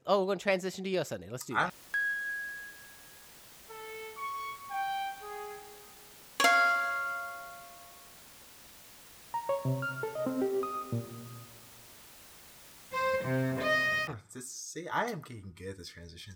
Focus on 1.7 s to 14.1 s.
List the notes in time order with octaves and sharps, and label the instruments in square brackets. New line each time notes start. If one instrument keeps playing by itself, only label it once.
[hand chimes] G#6
[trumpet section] A4
C#6
G5
G#4
[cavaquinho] C#5 F5
[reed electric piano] A#5
C#5
C3
F6
A4
D#5
C4
G4
D#6
A#2
[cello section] C5
C3
D#5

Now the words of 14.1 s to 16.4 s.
I'm just see. I am getting good at this transition.